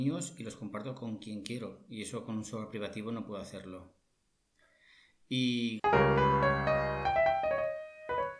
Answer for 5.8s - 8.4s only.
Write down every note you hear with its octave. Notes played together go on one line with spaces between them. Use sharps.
G#4
C#2 C#3 G3 A#4
B4
C#5
D#5
G5
E5
G5
D#5
C#5
D#5
B4
C#5